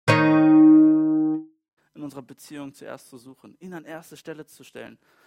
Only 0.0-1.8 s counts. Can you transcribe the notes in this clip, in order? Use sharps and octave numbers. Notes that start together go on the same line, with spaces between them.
D#3 D#4 C#5